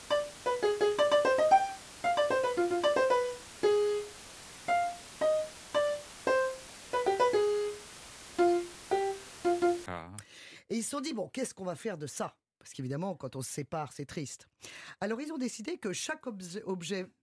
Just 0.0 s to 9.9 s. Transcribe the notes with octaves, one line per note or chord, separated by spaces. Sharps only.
D5
B4
G#4
G#4
D5
D5
C5
D#5
G5
F5
D5
C5
B4
F4
F4
D5
C5
B4
G#4
F5
D#5
D5
C5
B4
G4
B4
G#4
F4
G4
F4
F4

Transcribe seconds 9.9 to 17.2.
Ah. Et ils se sont dit, bon, qu'est-ce qu'on va faire de ça? Parce qu'évidemment, quand on se sépare, c'est triste. Alors, ils ont décidé que chaque obje- objet